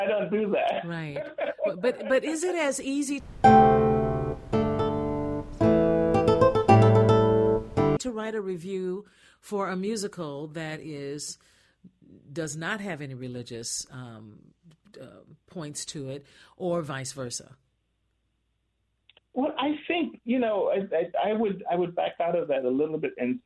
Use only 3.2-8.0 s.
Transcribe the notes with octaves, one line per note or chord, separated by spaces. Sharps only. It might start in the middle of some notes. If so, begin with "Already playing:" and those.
D2 C3 A3 C4 G5
G2 D3 A3 D4 A4
A4
E2 E3 A3 E4
G4
A4
C5
A4
A2 G3 E4 G4
A4
A4
A4
D3 G3 E4